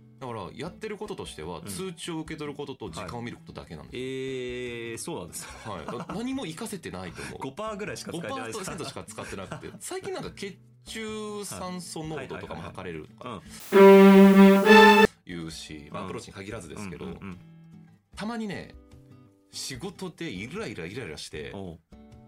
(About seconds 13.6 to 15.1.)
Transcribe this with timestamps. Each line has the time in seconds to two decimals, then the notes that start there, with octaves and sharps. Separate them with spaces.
13.73 G3
14.36 G3
14.66 G#3 A4 A5